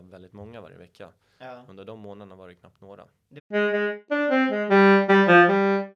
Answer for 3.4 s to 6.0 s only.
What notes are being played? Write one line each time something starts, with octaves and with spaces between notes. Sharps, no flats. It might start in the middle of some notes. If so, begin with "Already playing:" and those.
G#3
G#3
D4
C4
G#3
G3
G3
F3
G3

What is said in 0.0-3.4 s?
väldigt många varje vecka. Ja, Under de månaderna var det knappt några. det